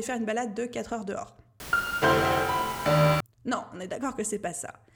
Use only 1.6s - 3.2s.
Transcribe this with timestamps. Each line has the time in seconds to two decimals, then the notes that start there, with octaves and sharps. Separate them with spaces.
1.73 F6
2.02 F1 D2 E4 C5 G6
2.48 B5
2.86 D#2 D4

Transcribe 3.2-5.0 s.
Non, on est d'accord que c'est pas ça.